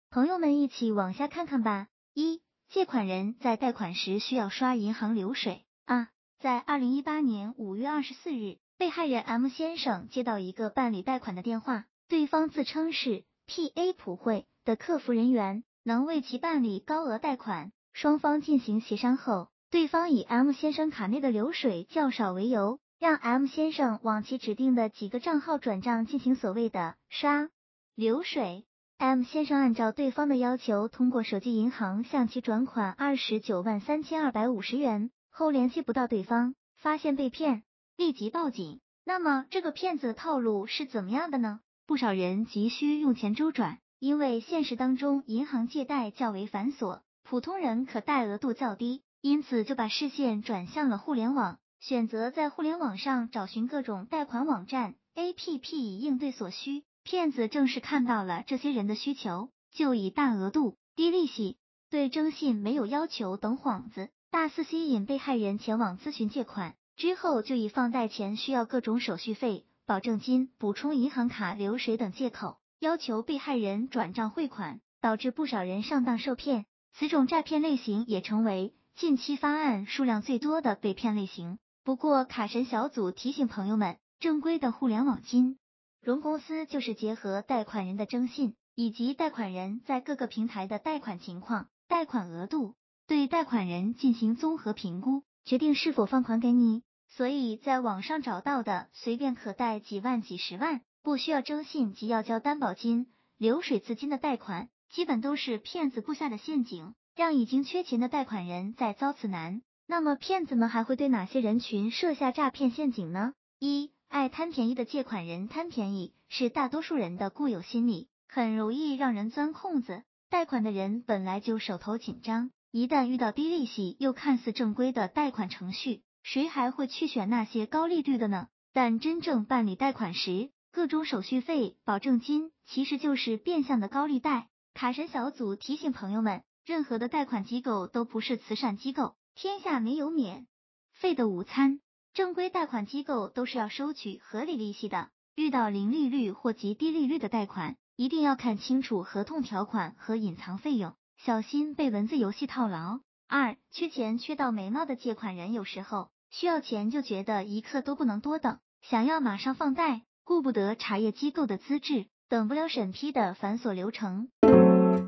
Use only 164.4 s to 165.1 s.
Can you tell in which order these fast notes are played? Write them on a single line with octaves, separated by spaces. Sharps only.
A3 C4 F#3